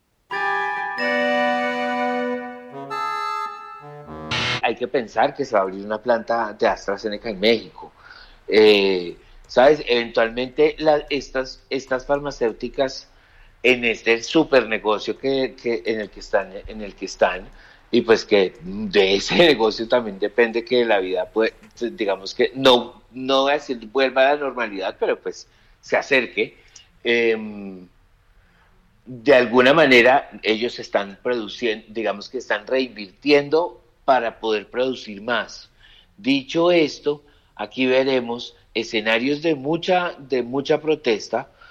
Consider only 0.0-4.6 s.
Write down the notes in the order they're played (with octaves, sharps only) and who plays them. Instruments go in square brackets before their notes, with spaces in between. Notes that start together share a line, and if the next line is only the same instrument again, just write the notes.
[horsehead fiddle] G4 G#5 [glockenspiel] B5 G#6 A6
[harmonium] B3 B4 [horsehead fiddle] D5 F#5 [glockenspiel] A#6 E7
[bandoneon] C#3
G#4 A5 E6
D3
D#2
[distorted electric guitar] B2 E3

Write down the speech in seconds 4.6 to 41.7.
hay que pensar que se va a abrir una planta de AstraZeneca en México. Eh, ¿Sabes? Eventualmente estas, estas farmacéuticas en este super negocio que, en, el que están, en el que están, y pues que de ese negocio también depende que la vida, pues, digamos que no, no voy a decir vuelva a la normalidad, pero pues se acerque. Eh, de alguna manera ellos están produciendo, digamos que están reinvirtiendo para poder producir más. Dicho esto, aquí veremos escenarios de mucha, de mucha protesta,